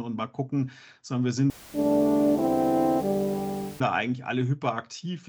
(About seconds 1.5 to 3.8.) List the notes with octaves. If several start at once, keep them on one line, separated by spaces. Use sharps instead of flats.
E2 D3 G3 A3 D4
C4 E4
G3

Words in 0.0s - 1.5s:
und mal gucken, sondern wir sind